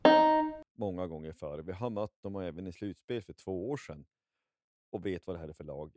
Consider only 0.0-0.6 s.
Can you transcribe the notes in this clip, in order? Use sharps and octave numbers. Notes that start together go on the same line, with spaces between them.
D#4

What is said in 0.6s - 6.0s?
många gånger förr. Vi har mött dem även i slutspel för två år sedan och vet vad det här är för lag.